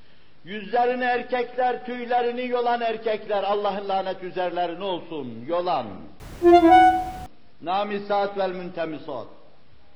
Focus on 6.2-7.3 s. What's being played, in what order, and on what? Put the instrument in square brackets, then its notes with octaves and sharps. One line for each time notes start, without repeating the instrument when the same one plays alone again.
[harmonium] F4
F5
E4
F#5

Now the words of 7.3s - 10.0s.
Namisat vel müntemisat